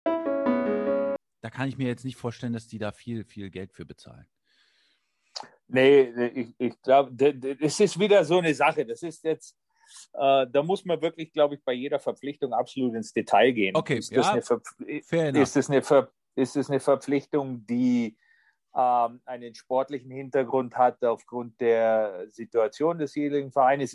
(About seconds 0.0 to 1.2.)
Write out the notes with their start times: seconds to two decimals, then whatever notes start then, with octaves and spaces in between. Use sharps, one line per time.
0.06 E4
0.26 C#4
0.46 B3
0.66 G#3
0.87 C#4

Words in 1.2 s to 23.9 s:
da kann ich mir jetzt nicht vorstellen, dass die da viel, viel Geld für bezahlen. Nee, ich, ich glaube, das ist wieder so eine Sache. Das ist jetzt, äh, da muss man wirklich, glaube ich, bei jeder Verpflichtung absolut ins Detail gehen. Okay, ist das, ja, eine, ist das, eine, Ver ist das eine Verpflichtung, die ähm, einen sportlichen Hintergrund hat aufgrund der Situation des jeweiligen Vereins?